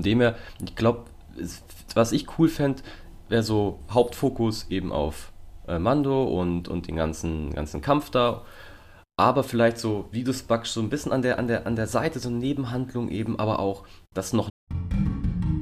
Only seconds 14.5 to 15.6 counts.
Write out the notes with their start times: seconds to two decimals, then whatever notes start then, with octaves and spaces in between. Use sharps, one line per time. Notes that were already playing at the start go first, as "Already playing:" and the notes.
14.71 F2
14.91 D#3 G3
15.05 C4 C#4
15.24 F#2 F3
15.42 D#2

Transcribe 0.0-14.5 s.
dem her, ich glaube, was ich cool fände, wäre so Hauptfokus eben auf äh, Mando und, und den ganzen, ganzen Kampf da aber vielleicht so, wie du es backst, so ein bisschen an der, an, der, an der Seite, so eine Nebenhandlung eben, aber auch, dass noch